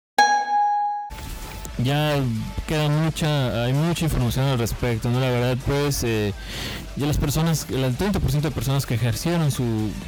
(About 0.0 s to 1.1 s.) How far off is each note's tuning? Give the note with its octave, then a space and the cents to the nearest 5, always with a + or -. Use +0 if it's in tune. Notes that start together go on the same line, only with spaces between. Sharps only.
G#5 -10